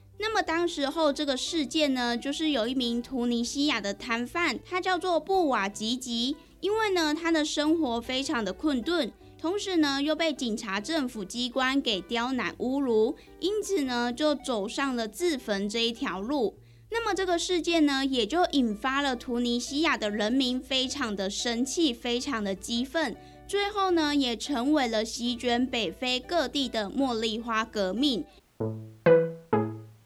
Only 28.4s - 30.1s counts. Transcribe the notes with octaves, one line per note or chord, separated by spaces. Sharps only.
A2
E3 B4
A2 G#4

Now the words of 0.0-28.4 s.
那么当时候这个事件呢，就是有一名突尼西亚的摊贩，他叫做布瓦吉吉，因为呢他的生活非常的困顿，同时呢又被警察政府机关给刁难侮辱，因此呢就走上了自焚这一条路。那么这个事件呢，也就引发了突尼西亚的人民非常的生气，非常的激愤，最后呢也成为了席卷北非各地的茉莉花革命。